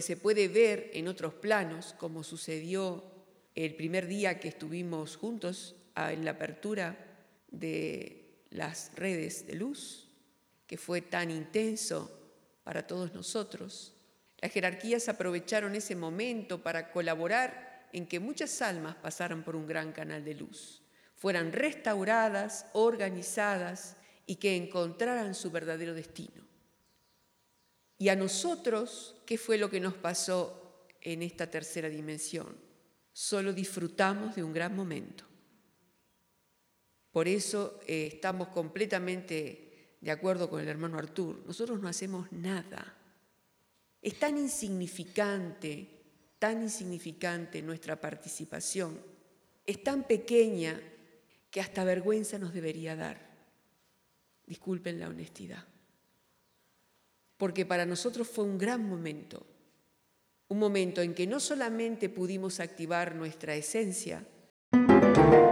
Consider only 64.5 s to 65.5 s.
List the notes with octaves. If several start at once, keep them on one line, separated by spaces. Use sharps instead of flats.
B3
G#3 C4 C#4 F4 G4
B3 D5
C#2 D#3 A3 E4 G5
F4 A#4 D#5 F5 F#5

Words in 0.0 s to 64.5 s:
se puede ver en otros planos, como sucedió el primer día que estuvimos juntos en la apertura de las redes de luz, que fue tan intenso para todos nosotros. Las jerarquías aprovecharon ese momento para colaborar en que muchas almas pasaran por un gran canal de luz, fueran restauradas, organizadas y que encontraran su verdadero destino. Y a nosotros, ¿qué fue lo que nos pasó en esta tercera dimensión? Solo disfrutamos de un gran momento. Por eso eh, estamos completamente de acuerdo con el hermano Artur. Nosotros no hacemos nada. Es tan insignificante, tan insignificante nuestra participación. Es tan pequeña que hasta vergüenza nos debería dar. Disculpen la honestidad porque para nosotros fue un gran momento, un momento en que no solamente pudimos activar nuestra esencia,